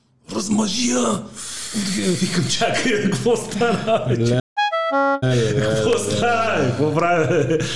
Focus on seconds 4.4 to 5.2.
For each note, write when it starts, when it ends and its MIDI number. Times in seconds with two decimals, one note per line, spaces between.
4.58 4.68 80
4.72 4.90 76
4.92 5.14 61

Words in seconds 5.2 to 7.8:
Какво стана? Какво прави?